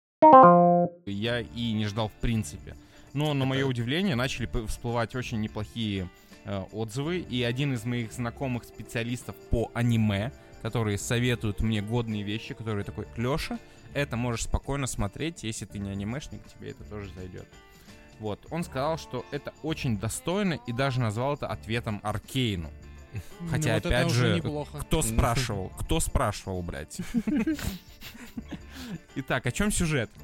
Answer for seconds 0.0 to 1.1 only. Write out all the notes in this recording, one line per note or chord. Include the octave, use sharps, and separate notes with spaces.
D#4
C4
F3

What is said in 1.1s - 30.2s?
я и не ждал в принципе. Но, на мое удивление, начали всплывать очень неплохие э, отзывы, и один из моих знакомых специалистов по аниме, которые советуют мне годные вещи, которые такой, Леша, это можешь спокойно смотреть, если ты не анимешник, тебе это тоже зайдет. Вот, он сказал, что это очень достойно, и даже назвал это ответом Аркейну. Хотя, Ну, вот опять же. Кто спрашивал? Кто спрашивал, блядь? Итак, о чем сюжет?